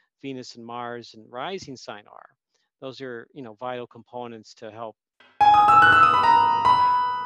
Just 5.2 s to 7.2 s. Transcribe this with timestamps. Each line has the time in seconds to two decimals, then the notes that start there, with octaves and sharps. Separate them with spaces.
5.41 G#5
5.54 D#6
5.68 E6
5.82 F#6
5.92 E6
6.03 D#6
6.14 B5
6.23 A#5
6.65 B5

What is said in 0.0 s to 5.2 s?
venus and mars and rising sign are those are you know vital components to help